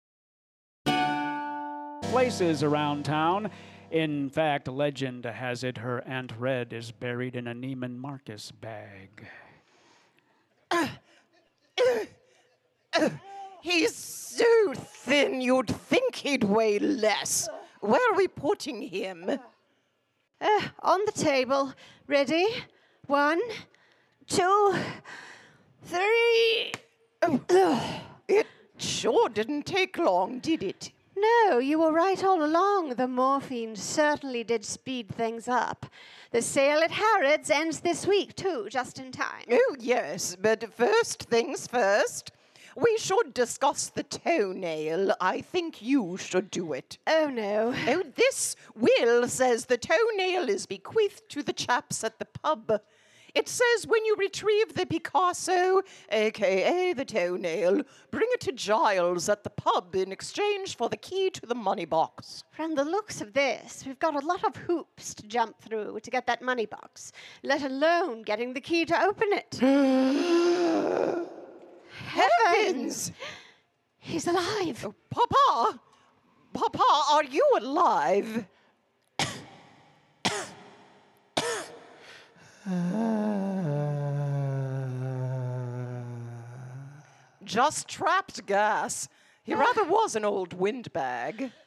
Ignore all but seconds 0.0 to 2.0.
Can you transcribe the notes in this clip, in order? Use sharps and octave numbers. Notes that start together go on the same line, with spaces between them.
D4 F#5 G#5